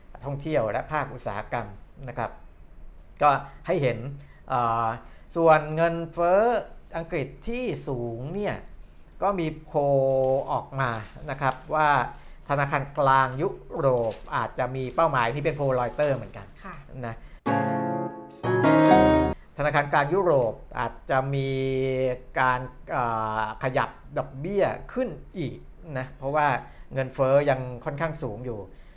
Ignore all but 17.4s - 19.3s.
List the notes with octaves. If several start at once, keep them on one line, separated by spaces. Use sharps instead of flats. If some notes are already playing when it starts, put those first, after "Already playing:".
A2 C#3 F3 C#4 B4 C#5
A#2 C#3 F#3 D#5 G#5
D#3 C#4 D#4 E4 C5 E5 F6
D#1 C3 G3 C#5 F#5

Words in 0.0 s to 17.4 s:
ท่องเที่ยวและภาคอุตสาหกรรมนะครับก็ให้เห็นเอ่อส่วนเงินเฟ้ออังกฤษที่สูงเนี่ยก็มีโพลออกมานะครับว่าธนาคารกลางยุโรปอาจจะมีเป้าหมายที่เป็นโพลรอยเตอร์เหมือนกันค่ะนะ